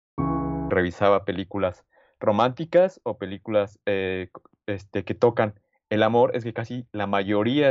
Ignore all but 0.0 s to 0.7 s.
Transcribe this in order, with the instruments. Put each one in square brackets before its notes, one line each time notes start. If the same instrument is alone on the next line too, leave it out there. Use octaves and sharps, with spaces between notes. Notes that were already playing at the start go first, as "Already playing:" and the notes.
[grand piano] C#2 C#3 E3 C#6